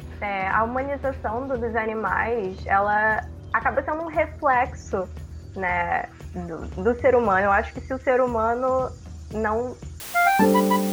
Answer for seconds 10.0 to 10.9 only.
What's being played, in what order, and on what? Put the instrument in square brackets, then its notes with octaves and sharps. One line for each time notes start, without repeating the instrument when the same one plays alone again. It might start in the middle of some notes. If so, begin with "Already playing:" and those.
[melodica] F5
G5
[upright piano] G3 D4 A4 C5 [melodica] A5
[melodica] B5
B5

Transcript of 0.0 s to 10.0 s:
é, a humanização dos animais, ela acaba sendo um reflexo né, do, do, ser humano. Eu acho que se o ser humano não